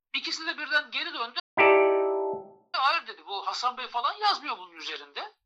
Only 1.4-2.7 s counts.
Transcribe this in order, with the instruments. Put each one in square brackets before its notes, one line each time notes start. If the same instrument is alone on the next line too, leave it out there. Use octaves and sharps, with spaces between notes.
[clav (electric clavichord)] D#4 E4 G4 A4 D5